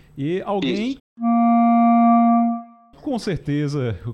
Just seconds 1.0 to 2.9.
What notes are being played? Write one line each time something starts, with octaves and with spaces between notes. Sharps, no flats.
A#3